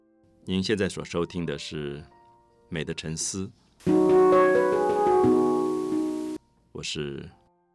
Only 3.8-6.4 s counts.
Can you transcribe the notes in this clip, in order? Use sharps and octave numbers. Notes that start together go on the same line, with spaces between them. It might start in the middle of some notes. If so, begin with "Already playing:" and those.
F#3 D#4 F#4
F#4
C#5
B4
G#4
G#4
F#4
B2 B3 D#4 F#4
D#4